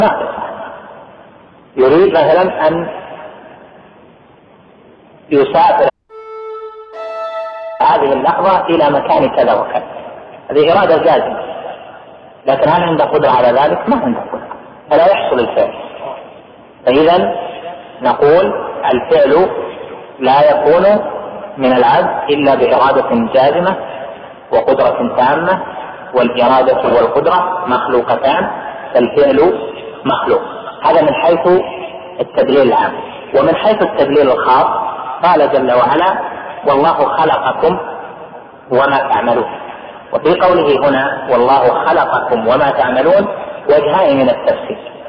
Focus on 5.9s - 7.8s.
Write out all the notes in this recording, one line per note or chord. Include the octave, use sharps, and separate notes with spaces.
A4
E5 A5